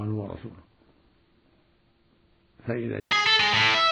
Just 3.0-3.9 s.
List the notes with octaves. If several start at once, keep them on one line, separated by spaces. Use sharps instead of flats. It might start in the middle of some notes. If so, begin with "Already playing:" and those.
G#4
A4
G#3
A2
E5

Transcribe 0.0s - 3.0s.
عنه ورسوله. فإذا